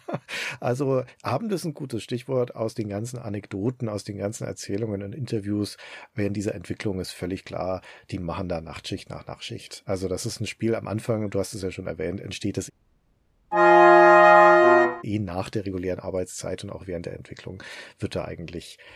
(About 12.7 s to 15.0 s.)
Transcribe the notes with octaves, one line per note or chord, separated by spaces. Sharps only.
F3 F4 D#5 G#5
B2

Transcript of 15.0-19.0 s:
eh nach der regulären Arbeitszeit und auch während der Entwicklung wird da eigentlich